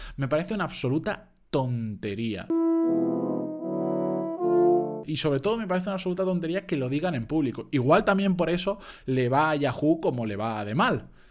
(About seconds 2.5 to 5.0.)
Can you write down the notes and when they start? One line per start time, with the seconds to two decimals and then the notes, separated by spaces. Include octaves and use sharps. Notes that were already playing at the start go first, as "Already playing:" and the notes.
Already playing: E4
2.83 C3 F3 G#3 B3
3.21 D#4
3.60 D3 F#3 B3 E4
4.38 D3 F3 A3 F4